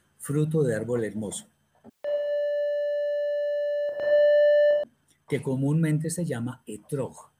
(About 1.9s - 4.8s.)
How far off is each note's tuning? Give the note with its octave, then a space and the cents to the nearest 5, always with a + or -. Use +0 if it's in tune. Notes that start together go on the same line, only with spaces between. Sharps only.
D5 -10
D5 +5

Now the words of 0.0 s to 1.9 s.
fruto de árbol hermoso,